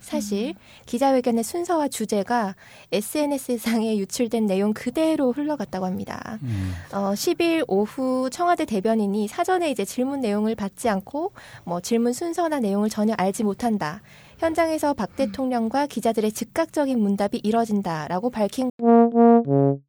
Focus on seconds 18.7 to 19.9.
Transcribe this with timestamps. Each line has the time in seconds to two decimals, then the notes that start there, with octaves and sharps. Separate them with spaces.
18.82 A#3
19.15 A#3
19.48 C#3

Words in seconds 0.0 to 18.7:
사실 음. 기자회견의 순서와 주제가 SNS상에 유출된 내용 그대로 흘러갔다고 합니다. 음. 어, 10일 오후 청와대 대변인이 사전에 이제 질문 내용을 받지 않고 뭐 질문 순서나 내용을 전혀 알지 못한다. 현장에서 박 대통령과 기자들의 즉각적인 문답이 이뤄진다라고 밝힌